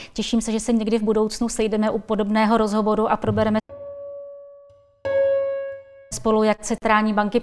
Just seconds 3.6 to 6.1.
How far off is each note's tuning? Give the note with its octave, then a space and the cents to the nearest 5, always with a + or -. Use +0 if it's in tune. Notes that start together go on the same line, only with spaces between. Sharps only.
C#5 +35
C#5 -20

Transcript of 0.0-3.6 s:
Těším se, že se někdy v budoucnu sejdeme u podobného rozhovoru a probereme